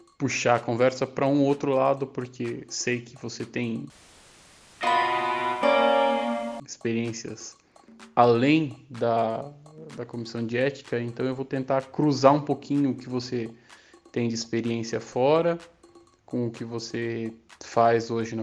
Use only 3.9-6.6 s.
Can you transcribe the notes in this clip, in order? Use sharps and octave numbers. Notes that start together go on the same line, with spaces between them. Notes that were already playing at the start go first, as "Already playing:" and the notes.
F4 F#4 D#5 B5
A#3 C#4 D5